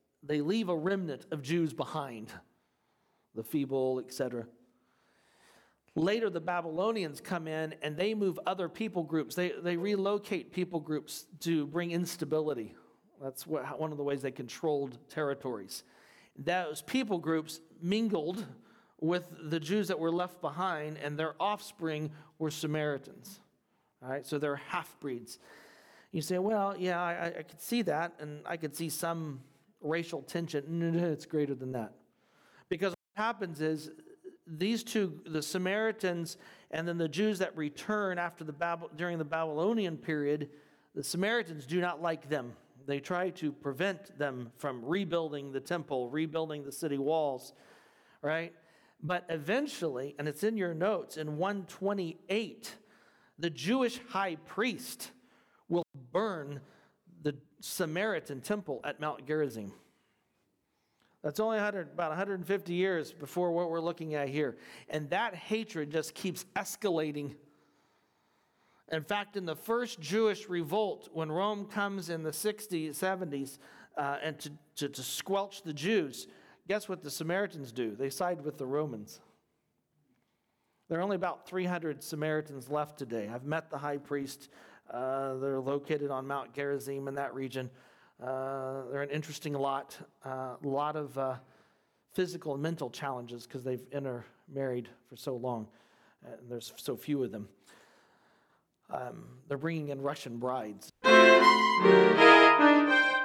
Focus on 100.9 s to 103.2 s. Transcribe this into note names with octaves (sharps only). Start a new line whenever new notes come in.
A3 C4 F4 F#4 C5 E5
B5 C6
D#3 F#3 A3 G4 A#4
E4 G#4 A#4 D#5 F5
D4 D#4
C5 G5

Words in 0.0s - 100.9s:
they leave a remnant of Jews behind, the feeble, etc. Later, the Babylonians come in and they move other people groups. They, they relocate people groups to bring instability. That's what, one of the ways they controlled territories. Those people groups mingled with the Jews that were left behind, and their offspring were Samaritans. All right, so they're half breeds. You say, well, yeah, I, I could see that, and I could see some racial tension. It's greater than that. Because what happens is these two, the Samaritans and then the Jews that return after the Bab- during the Babylonian period, the Samaritans do not like them. They try to prevent them from rebuilding the temple, rebuilding the city walls, right? But eventually, and it's in your notes, in 128, the Jewish high priest will burn the Samaritan temple at Mount Gerizim. That's only 100, about 150 years before what we're looking at here. And that hatred just keeps escalating. In fact, in the first Jewish revolt, when Rome comes in the 60s, 70s, uh, and to, to, to squelch the Jews, guess what the Samaritans do? They side with the Romans. There are only about 300 Samaritans left today. I've met the high priest. Uh, they're located on Mount Gerizim in that region. Uh, they're an interesting lot. A uh, lot of uh, physical and mental challenges because they've intermarried for so long. and there's so few of them. Um, they're bringing in Russian brides.